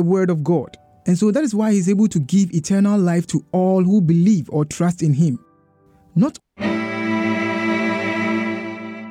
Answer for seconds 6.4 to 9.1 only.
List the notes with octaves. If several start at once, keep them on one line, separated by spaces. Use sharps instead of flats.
A2 G3 E4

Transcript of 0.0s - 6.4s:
the word of God. And so that is why he's able to give eternal life to all who believe or trust in him. Not